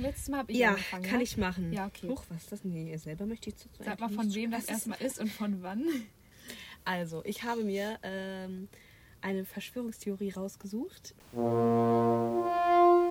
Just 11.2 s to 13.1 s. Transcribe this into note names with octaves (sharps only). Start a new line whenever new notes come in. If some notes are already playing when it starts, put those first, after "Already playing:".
A#2
F4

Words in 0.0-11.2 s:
Letztes Mal habe ich Ja, angefangen. kann ne? ich machen. Ja, okay. Huch, was ist das? Nee, selber möchte ich zu Sag mal, von wem das erstmal ist und von wann. Also, ich habe mir ähm, eine Verschwörungstheorie rausgesucht.